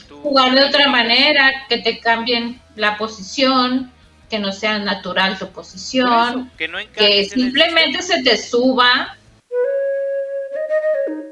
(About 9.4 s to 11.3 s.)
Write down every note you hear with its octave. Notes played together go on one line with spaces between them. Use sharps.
B4
C#5
C#5
D#5
D#5
D#5
C#5
D#4